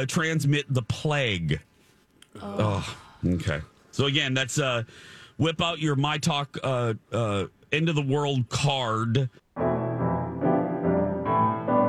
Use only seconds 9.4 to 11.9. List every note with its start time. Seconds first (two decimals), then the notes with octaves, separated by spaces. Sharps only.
9.56 E2 B2 A3 C4 E4
9.98 F2 C3 E3
10.41 D3 F3 B3 E4 G4
10.83 F2 C3 G3 D4
11.25 A2 E3 A3
11.67 A2 G3 B3 D4 G4